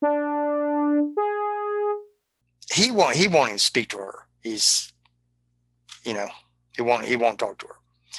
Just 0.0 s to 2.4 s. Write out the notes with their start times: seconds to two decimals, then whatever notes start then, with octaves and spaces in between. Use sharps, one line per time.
0.02 D4
1.17 G#4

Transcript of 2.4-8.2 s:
he won't he won't even speak to her. He's, you know, he won't he won't talk to her,